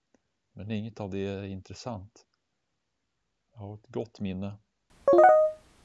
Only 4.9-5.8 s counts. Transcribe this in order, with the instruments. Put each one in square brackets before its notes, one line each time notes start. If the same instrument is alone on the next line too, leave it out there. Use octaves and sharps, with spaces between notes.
[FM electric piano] C#5
F4
D#5
F#5
D#5